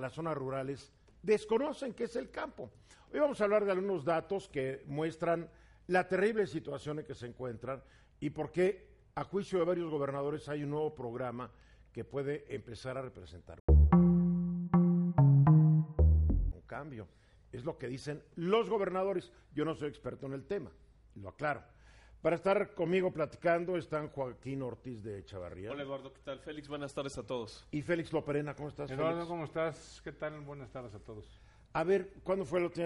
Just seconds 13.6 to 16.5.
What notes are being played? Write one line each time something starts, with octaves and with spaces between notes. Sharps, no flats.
D2
F3
F3
C#3
D#3
D#2
F1